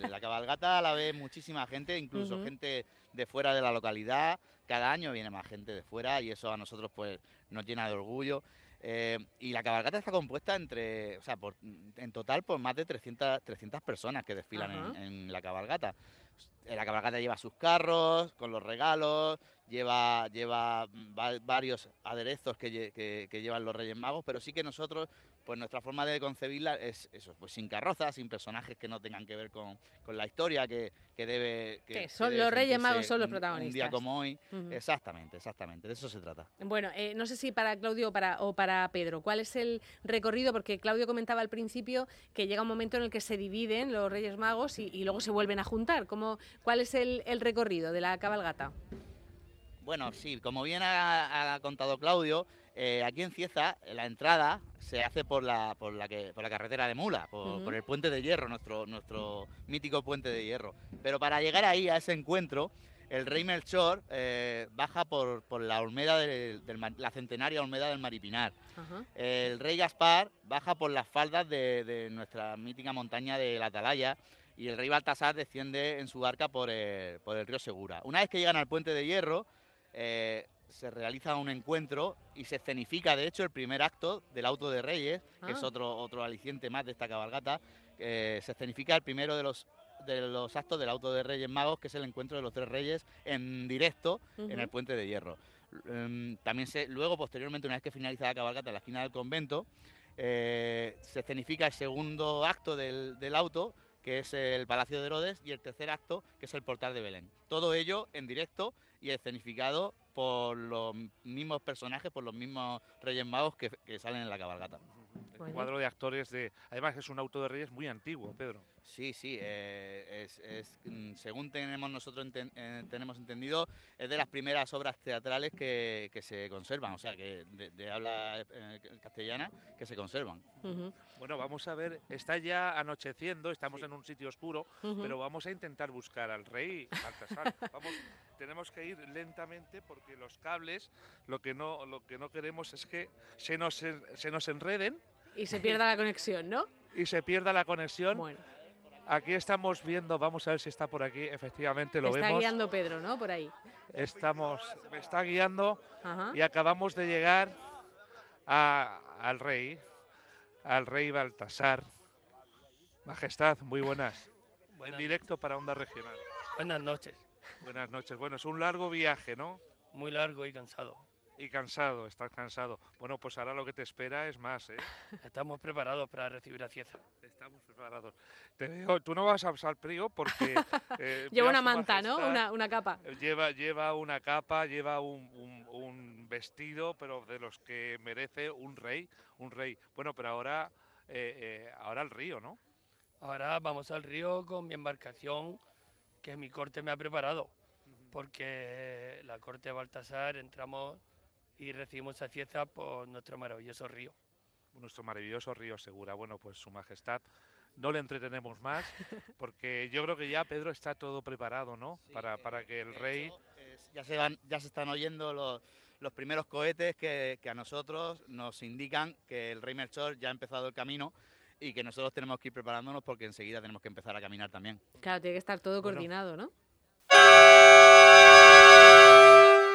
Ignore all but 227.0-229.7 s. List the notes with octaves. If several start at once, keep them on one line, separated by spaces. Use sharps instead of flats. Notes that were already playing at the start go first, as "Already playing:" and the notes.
G4 C#5 E5 F#5